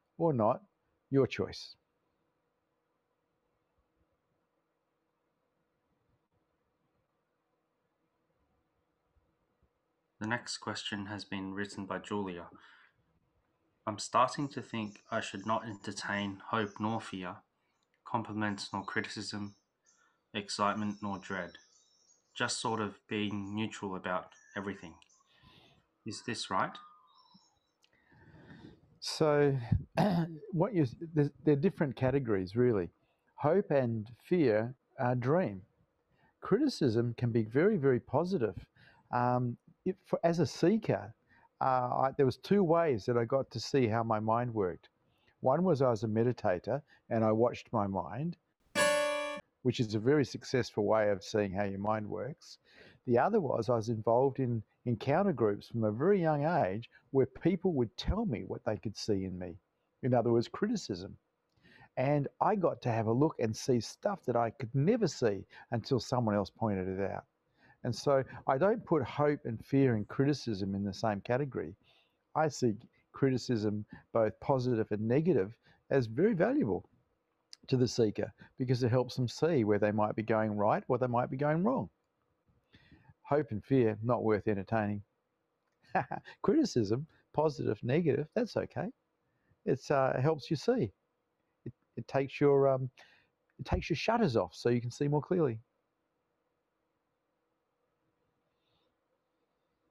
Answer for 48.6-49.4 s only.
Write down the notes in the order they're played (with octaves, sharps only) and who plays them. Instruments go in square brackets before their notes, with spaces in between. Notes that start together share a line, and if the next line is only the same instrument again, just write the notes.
[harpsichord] D4 C#5 B5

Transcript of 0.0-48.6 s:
or not, your choice. The next question has been written by Julia. I'm starting to think I should not entertain hope nor fear, compliments nor criticism, excitement nor dread, just sort of being neutral about everything. Is this right? So, what you they're different categories really. Hope and fear are dream. Criticism can be very, very positive. Um, for, as a seeker, uh, I, there was two ways that I got to see how my mind worked. One was I was a meditator and I watched my mind,